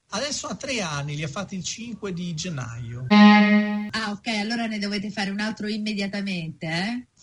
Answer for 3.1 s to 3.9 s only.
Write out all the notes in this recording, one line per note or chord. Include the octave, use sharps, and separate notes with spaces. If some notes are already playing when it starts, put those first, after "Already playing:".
Already playing: G#3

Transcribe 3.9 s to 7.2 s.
Ah, ok, allora ne dovete fare un altro immediatamente, eh?